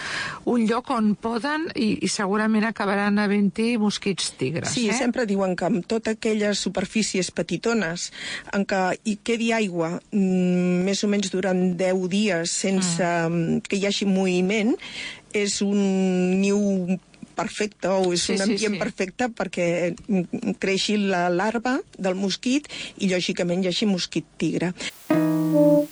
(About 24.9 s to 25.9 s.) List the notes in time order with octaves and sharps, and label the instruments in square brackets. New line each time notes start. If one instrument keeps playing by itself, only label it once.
[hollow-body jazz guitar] E3 D#4
[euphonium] D4